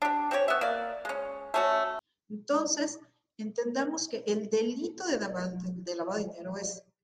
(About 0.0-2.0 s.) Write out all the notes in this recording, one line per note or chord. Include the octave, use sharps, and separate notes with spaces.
D4 G4
C4 C#4 G4 C#5
B3 E5
A#3 D5
G#3 C#4
A3 C#4 F#4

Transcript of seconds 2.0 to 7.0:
Entonces, entendamos que el delito de lavado de, lavado de dinero es